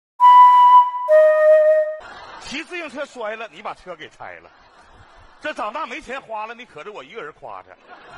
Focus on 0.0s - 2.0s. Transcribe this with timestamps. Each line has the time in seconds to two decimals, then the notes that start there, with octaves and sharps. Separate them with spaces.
0.21 B5
1.09 D#5